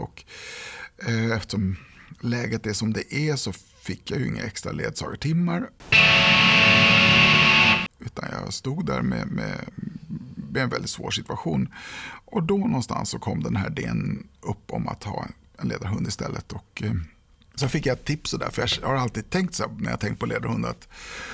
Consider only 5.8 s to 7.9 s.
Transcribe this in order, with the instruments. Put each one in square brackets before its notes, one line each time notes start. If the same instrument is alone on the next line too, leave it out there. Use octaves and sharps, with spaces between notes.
[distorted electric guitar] F#3 A3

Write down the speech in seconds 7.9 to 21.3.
Utan jag stod där med, med, med en väldigt svår situation. Och då någonstans så kom den här idén upp om att ha en ledarhund istället. Och, eh, så fick jag ett tips där, för jag har alltid tänkt så här, när jag tänkt på ledarhund att